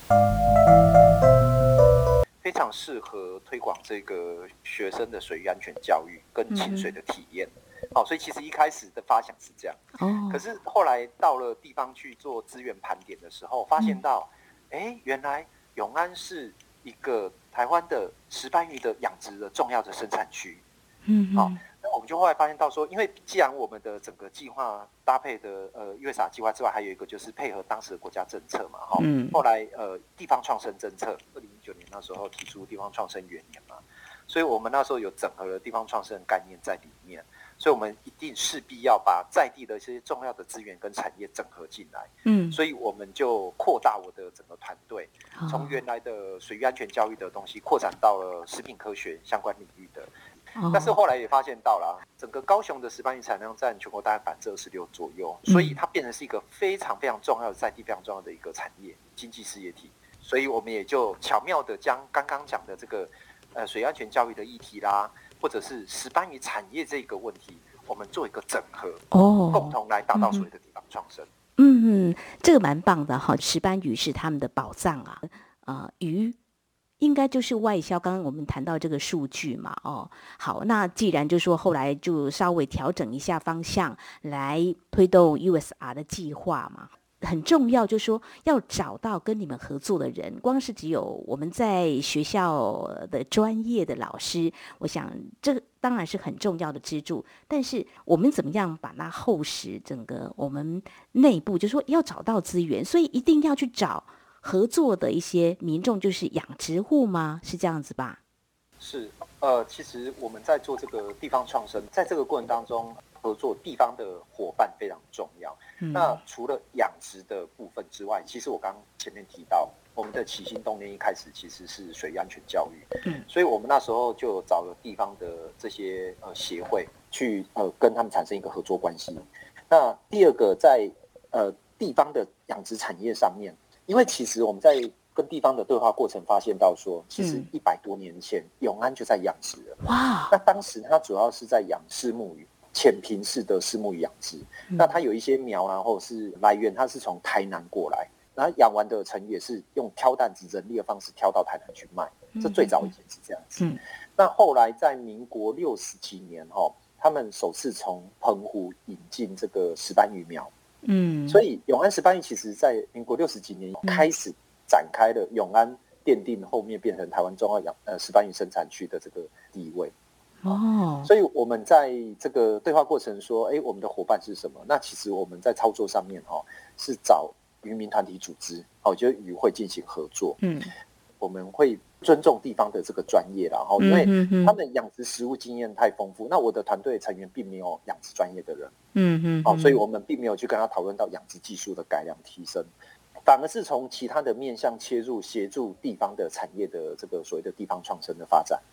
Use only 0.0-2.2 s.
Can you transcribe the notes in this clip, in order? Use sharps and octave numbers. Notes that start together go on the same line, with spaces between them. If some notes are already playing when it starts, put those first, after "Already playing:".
G#2 D5 F5
G#1
G#2
E5
E3 D5 F5
G#1
D5 F5
G#1
B2 C5 E5
B2
B2
C2 B4 D5
C2
B4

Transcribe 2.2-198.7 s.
非常适合推广这个学生的水域安全教育跟潜水的体验。好，所以其实一开始的发想是这样。哦。可是后来到了地方去做资源盘点的时候，发现到，哎，原来永安是一个台湾的石斑鱼的养殖的重要的生产区。嗯。好。那我们就后来发现到说，因为既然我们的整个计划搭配的呃月撒计划之外，还有一个就是配合当时的国家政策嘛，哈。嗯。后来呃地方创生政策，二零那时候提出地方创生元年嘛，所以我们那时候有整合了地方创生概念在里面。所以我们一定势必要把在地的一些重要的资源跟产业整合进来。嗯，所以我们就扩大我的整个团队，从原来的水域安全教育的东西，扩展到了食品科学相关领域的。但是后来也发现到了，整个高雄的石斑鱼产量占全国大概百分之二十六左右，所以它变成是一个非常非常重要的在地非常重要的一个产业经济事业体。所以我们也就巧妙的将刚刚讲的这个呃水安全教育的议题啦，或者是石斑鱼产业这个问题，我们做一个整合，哦，共同来达到所谓的地方创生。嗯嗯，这个蛮棒的哈，石斑鱼是他们的宝藏啊，啊鱼。应该就是外销，刚刚我们谈到这个数据嘛，哦，好，那既然就说后来就稍微调整一下方向来 推动 USR 的计划嘛，很重要，就是说要找到跟你们合作的人，光是只有我们在学校的专业的老师，我想这当然是很重要的支柱，但是我们怎么样把它厚实，整个我们内部就说要找到资源，所以一定要去找。合作的一些民众就是养殖户吗？是这样子吧？是，呃，其实我们在做这个地方创生，在这个过程当中，合作地方的伙伴非常重要。那除了养殖的部分之外，其实我刚前面提到，我们的起心动念一开始其实是水域安全教育。嗯，所以我们那时候就找了地方的这些呃协会去呃跟他们产生一个合作关系。那第二个在呃地方的养殖产业上面。因为其实我们在跟地方的对话过程发现到说，其实一百多年前永安就在养殖了。哇！那当时它主要是在养丝木鱼，浅平式的丝木鱼养殖。那它有一些苗，然后是来源，它是从台南过来，然后养完的成也是用挑担子人力的方式挑到台南去卖。这最早以前是这样子。那后来在民国六十几年哈，他们首次从澎湖引进这个石斑鱼苗。嗯，所以永安石斑鱼其实在民国六十几年开始展开了永安奠定后面变成台湾重要养呃石斑鱼生产区的这个地位。哦，所以我们在这个对话过程说，哎，我们的伙伴是什么？那其实我们在操作上面哈，是找渔民团体组织，哦，就与会进行合作。嗯，我们会。尊重地方的这个专业，然后因为他们养殖食物经验太丰富，那我的团队成员并没有养殖专业的人，嗯嗯，哦，所以我们并没有去跟他讨论到养殖技术的改良提升，反而是从其他的面向切入，协助地方的产业的这个所谓的地方创生的发展。